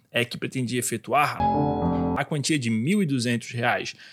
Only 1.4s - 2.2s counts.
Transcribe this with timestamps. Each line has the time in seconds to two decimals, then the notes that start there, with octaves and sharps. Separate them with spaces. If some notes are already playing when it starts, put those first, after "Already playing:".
Already playing: F1 G#5
1.54 D3
1.82 F2